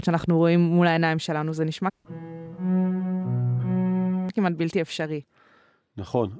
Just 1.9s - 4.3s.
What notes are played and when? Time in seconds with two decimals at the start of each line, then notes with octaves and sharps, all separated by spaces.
2.06 E3
2.57 F#3
3.21 B2
3.61 F#3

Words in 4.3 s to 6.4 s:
כמעט בלתי אפשרי. נכון,